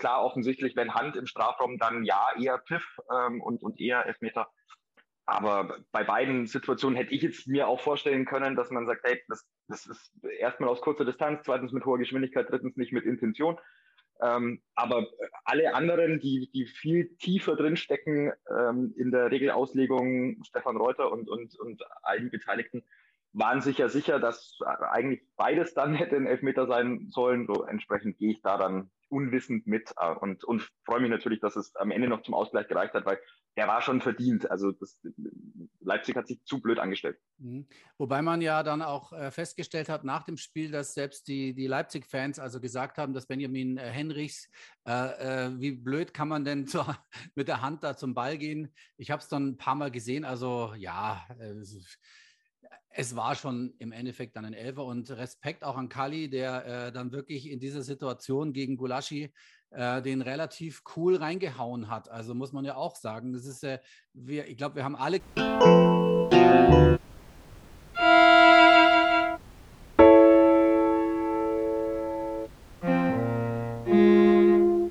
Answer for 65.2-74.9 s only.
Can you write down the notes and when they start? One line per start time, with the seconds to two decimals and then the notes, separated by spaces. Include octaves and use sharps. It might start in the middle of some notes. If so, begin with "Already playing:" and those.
65.37 A3 C4
65.61 F3 A4 B4
66.31 B2 F3 A#5
66.52 C4
66.68 D#2 D3 B4
67.99 E4 F5
69.99 E4 A4 C#5
72.82 F3 C4
73.13 A#2
73.87 G#3 F4